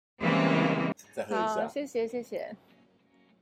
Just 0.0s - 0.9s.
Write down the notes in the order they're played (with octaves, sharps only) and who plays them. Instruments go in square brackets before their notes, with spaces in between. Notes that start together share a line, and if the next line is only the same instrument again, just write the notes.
[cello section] C#3 E3 G3 G#3 A#3 C4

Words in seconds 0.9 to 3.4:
再喝一下，谢谢谢谢。